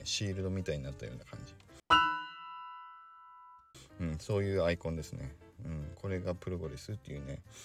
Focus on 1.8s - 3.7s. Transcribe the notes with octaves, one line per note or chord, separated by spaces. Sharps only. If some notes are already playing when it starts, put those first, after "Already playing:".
B5 E6 F#6 F7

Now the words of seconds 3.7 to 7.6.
うん、そういうアイコンですね、うん、これがプログレスっていうね。